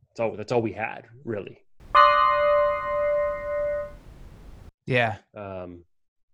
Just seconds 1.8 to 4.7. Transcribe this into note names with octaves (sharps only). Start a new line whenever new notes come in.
D5 C6 D#6 F#6 A#6 C7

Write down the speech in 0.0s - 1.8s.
That's all. That's all we had, really.